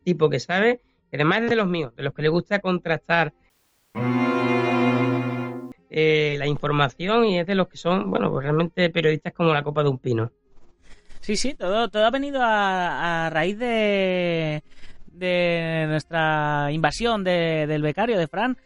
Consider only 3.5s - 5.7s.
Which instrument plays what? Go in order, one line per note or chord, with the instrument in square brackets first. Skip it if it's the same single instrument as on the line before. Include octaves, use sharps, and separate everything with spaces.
[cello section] B2 C4 F4